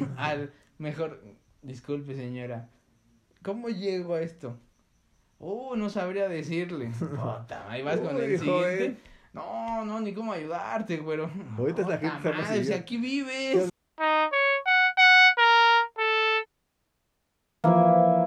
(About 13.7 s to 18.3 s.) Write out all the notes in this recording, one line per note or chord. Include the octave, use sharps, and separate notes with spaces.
D#4
C#5
F#5
F#5
A#4
A4
E3 F3 A#3 E4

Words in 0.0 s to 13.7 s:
Al mejor, disculpe señora, ¿cómo llego a esto? Oh, no sabría decirle. Puta, ahí vas con el joder. No, no, ni cómo ayudarte, güero. Ahorita la Puta gente está más si aquí ¿te has vives.